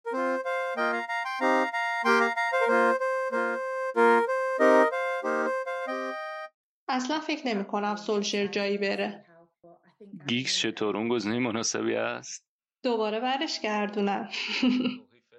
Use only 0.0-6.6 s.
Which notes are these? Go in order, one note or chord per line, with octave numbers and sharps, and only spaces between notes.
A#4
C4 F4 C5
C5 F5
A#3 F4 D#5 G5
F5 A#5
F5 A#5
G5 C6
C4 D#4 G4 F5 A#5
F5 A#5
A#3 G4 G5 C6
F5 A#5
F5 A#5
C5 F5
A#4
A#3 F4 C5
C5
A#3 F4 C5
A#3 F4 A#4
C5
C4 D#4 G4 A#4 D#5
C5 F5
A#3 D#4 G4 C5
C5
C5 F5
C4 G4 D#5 G5